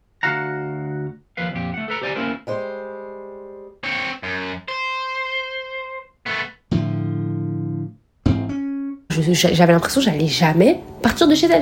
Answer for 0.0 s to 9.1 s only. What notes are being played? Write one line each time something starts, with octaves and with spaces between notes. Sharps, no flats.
D2 F#4 F5 F#5 A#5
D#2 F3 B4 F5
F2 A#2 G4
A3 F#5
A4 B4 A#5
G4 C5 D5 G5 G#5 A#5
A#3 C#4 E4 F4 A#4 C5
G3 G#3 C5
C4 C#5
F#2
C5
A3 B3
A2 D3 F3
A1 G#2 C4
C#4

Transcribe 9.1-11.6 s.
J'avais l'impression que j'allais jamais partir de chez elle.